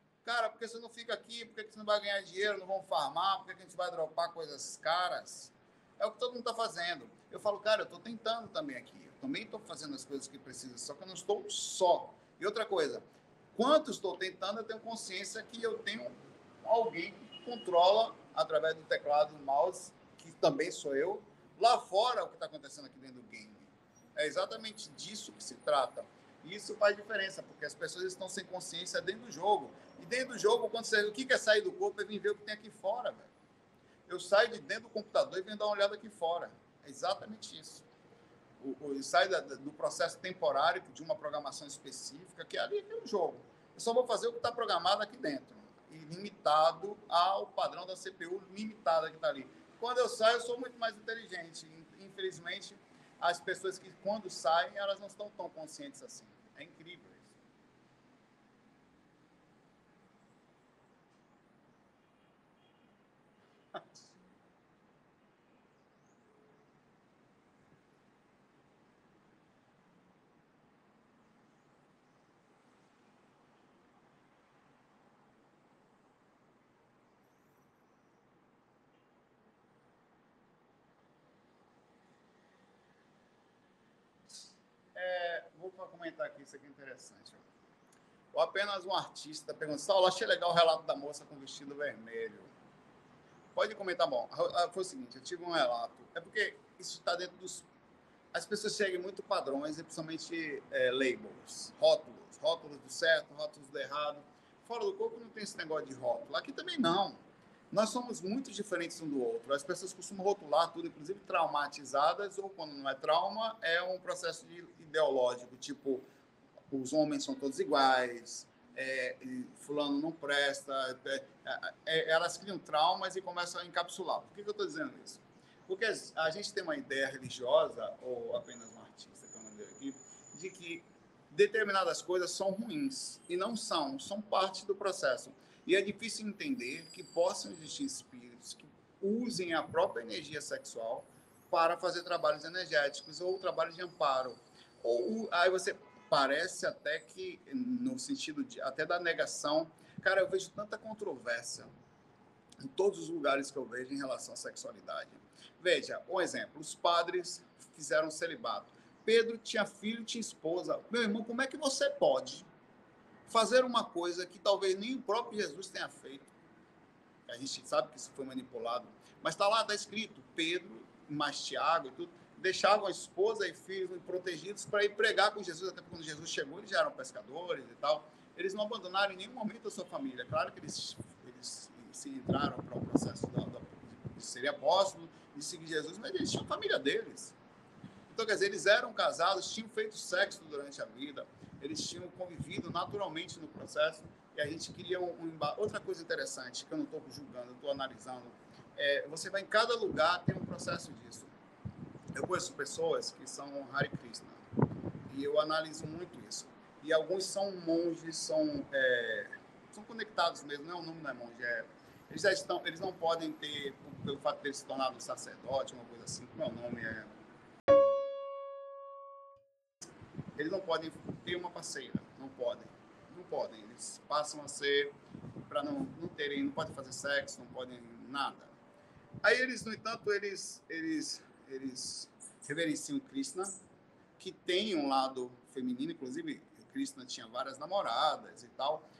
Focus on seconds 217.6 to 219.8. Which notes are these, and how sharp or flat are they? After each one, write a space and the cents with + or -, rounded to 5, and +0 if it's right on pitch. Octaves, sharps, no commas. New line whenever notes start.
C#5 -5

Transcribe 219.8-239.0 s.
eles não podem ter uma parceira, não podem não podem. Eles passam a ser para não, não terem, não podem fazer sexo, não podem nada. Aí eles, no entanto, eles eles eles reverenciam Krishna, que tem um lado feminino, inclusive Krishna tinha várias namoradas e tal.